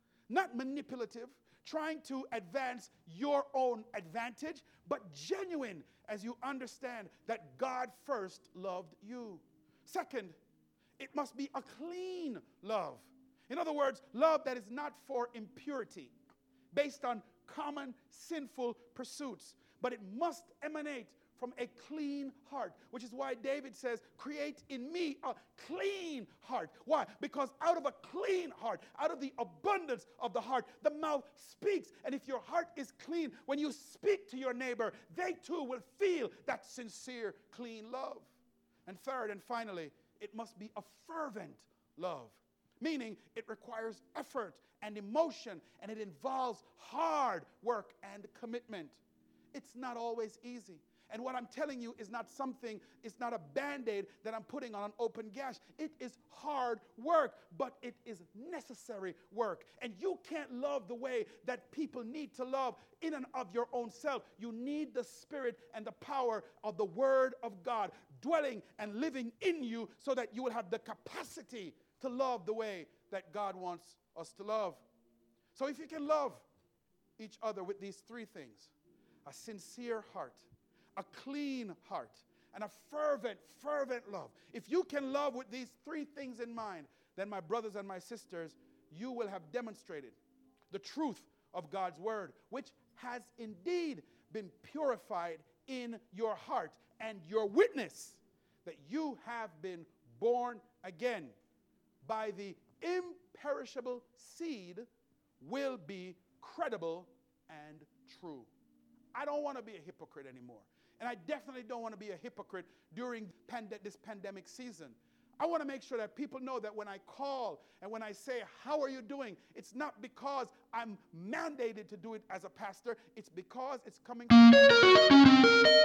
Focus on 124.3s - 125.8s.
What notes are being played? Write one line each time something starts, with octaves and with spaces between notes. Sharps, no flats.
A#3
C#5
A#4
F#4
D#5
C#4
C4
A#4
D#5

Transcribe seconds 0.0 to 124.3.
not manipulative, trying to advance your own advantage, but genuine as you understand that God first loved you. Second, it must be a clean love. In other words, love that is not for impurity, based on common sinful pursuits, but it must emanate from a clean heart, which is why David says, Create in me a clean heart. Why? Because out of a clean heart, out of the abundance of the heart, the mouth speaks. And if your heart is clean, when you speak to your neighbor, they too will feel that sincere, clean love. And third and finally, it must be a fervent love, meaning it requires effort and emotion and it involves hard work and commitment. It's not always easy. And what I'm telling you is not something, it's not a band aid that I'm putting on an open gash. It is hard work, but it is necessary work. And you can't love the way that people need to love in and of your own self. You need the spirit and the power of the Word of God dwelling and living in you so that you will have the capacity to love the way that God wants us to love. So if you can love each other with these three things a sincere heart, a clean heart, and a fervent, fervent love. If you can love with these three things in mind, then, my brothers and my sisters, you will have demonstrated the truth of God's word, which has indeed been purified in your heart, and your witness that you have been born again by the imperishable seed will be credible and true. I don't want to be a hypocrite anymore. And I definitely don't want to be a hypocrite during pand- this pandemic season. I want to make sure that people know that when I call and when I say, How are you doing? It's not because I'm mandated to do it as a pastor, it's because it's coming